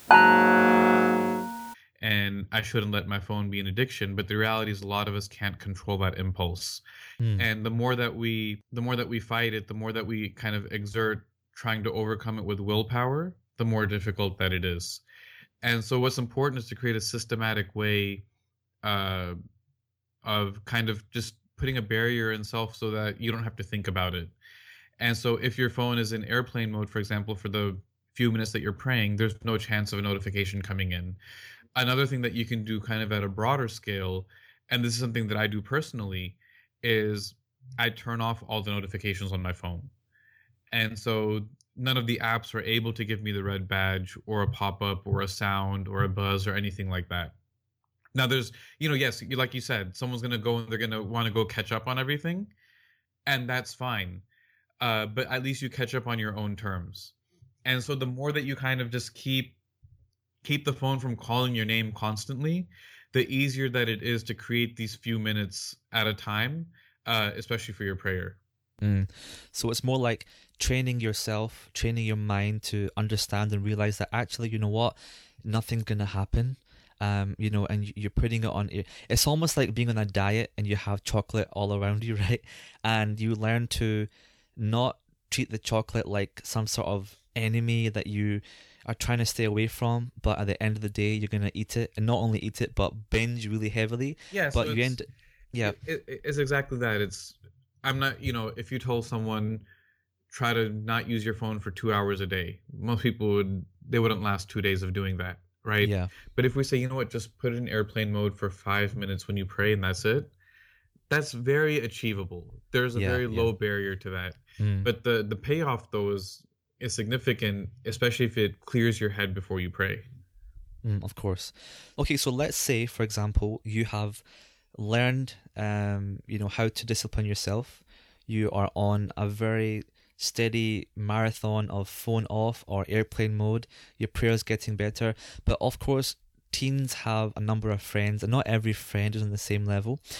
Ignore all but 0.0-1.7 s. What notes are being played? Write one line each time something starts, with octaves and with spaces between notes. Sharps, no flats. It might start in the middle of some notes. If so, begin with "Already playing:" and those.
G#2 F#3 A#3 A5 A#5 F#6